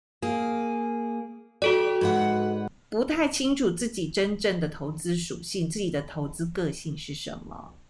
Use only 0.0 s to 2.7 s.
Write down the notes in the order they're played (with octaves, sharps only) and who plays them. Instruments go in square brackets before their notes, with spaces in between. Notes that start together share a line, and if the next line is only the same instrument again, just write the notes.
[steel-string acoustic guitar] A#3 G#4
[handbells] F#4 A4 D5 [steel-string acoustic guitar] G4
[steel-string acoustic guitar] G#2 B4 F#5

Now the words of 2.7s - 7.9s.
不太清楚自己真正的投资属性，自己的投资个性是什么。